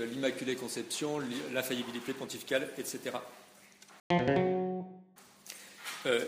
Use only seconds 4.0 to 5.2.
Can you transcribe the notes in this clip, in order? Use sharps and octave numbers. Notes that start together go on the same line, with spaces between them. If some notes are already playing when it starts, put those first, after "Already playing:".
F3
B2
C#3
F#3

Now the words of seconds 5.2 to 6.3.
Euh,